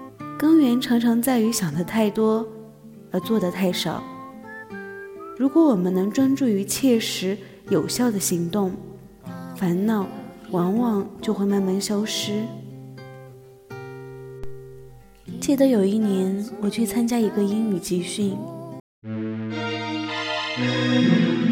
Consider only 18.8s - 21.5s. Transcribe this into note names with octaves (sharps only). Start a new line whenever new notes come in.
A2
D#4 A#4 F5 A#5
D#5 F5 A5 B5 C6
B2 B3 D#4 C5 G#6 A#6
E3 F3 A3 B3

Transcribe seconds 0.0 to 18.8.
根源常常在于想的太多，而做的太少。如果我们能专注于切实有效的行动，烦恼往往就会慢慢消失。记得有一年，我去参加一个英语集训，